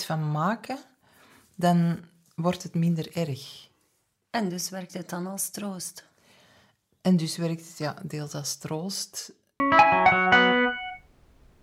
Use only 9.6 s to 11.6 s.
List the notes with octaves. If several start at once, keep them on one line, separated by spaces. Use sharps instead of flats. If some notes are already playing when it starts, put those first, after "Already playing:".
Already playing: C#4
E4
G#5
F#3
F#5
F#3
B3 F#5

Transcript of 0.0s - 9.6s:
van maken, dan wordt het minder erg. En dus werkt het dan als troost? En dus werkt het ja, deels als troost